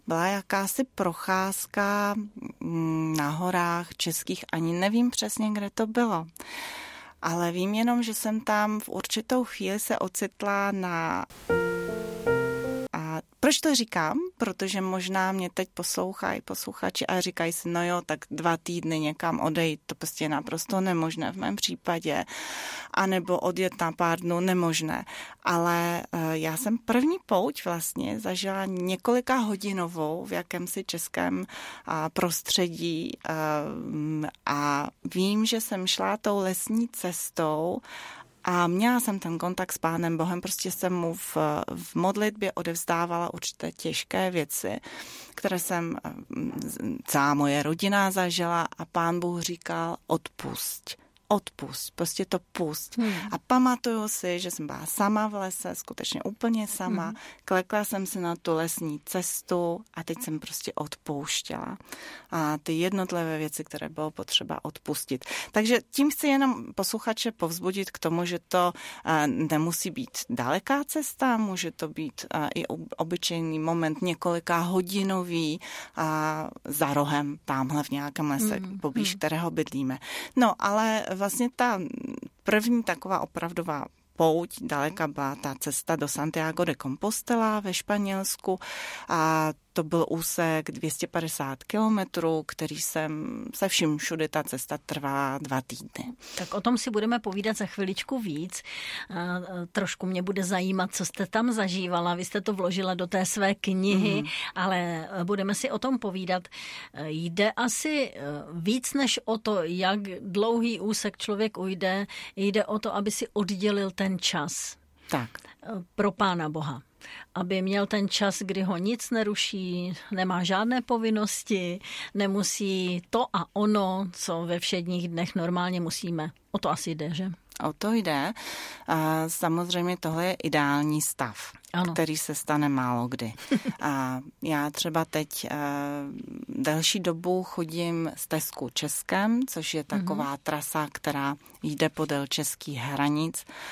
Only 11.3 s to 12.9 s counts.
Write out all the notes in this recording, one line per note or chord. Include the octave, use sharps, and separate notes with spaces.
F3 A#4
A3
C3 A#4
C4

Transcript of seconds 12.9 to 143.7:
A proč to říkám? Protože možná mě teď poslouchají posluchači a říkají si, no jo, tak dva týdny někam odejít, to prostě je naprosto nemožné v mém případě, anebo odjet na pár dnů nemožné. Ale uh, já jsem první pouť vlastně zažila několika hodinovou v jakémsi českém prostředí uh, a vím, že jsem šla tou lesní cestou a měla jsem ten kontakt s Pánem Bohem, prostě jsem mu v, v modlitbě odevzdávala určité těžké věci, které jsem celá moje rodina zažila a Pán Bůh říkal, odpusť odpust, prostě to pust. Hmm. A pamatuju si, že jsem byla sama v lese, skutečně úplně sama. Hmm. Klekla jsem si na tu lesní cestu a teď jsem prostě odpouštěla. A ty jednotlivé věci, které bylo potřeba odpustit. Takže tím chci jenom posluchače povzbudit k tomu, že to eh, nemusí být daleká cesta, může to být eh, i obyčejný moment několika hodinový za rohem, tamhle v nějakém lese, hmm. poblíž hmm. kterého bydlíme. No, ale vlastně ta první taková opravdová pouť daleka byla ta cesta do Santiago de Compostela ve Španělsku a to byl úsek 250 kilometrů, který jsem se vším všude ta cesta trvá dva týdny. Tak o tom si budeme povídat za chviličku víc. Trošku mě bude zajímat, co jste tam zažívala. Vy jste to vložila do té své knihy, mm. ale budeme si o tom povídat. Jde asi e, víc než o to, jak dlouhý úsek člověk ujde, jde o to, aby si oddělil ten čas. Tak. E, pro Pána Boha aby měl ten čas, kdy ho nic neruší, nemá žádné povinnosti, nemusí to a ono, co ve všedních dnech normálně musíme. O to asi jde, že? O to jde. Samozřejmě tohle je ideální stav, ano. který se stane málo kdy. A já třeba teď uh, delší dobu chodím z Tesku Českem, což je taková mm-hmm. trasa, která jde podél českých hranic.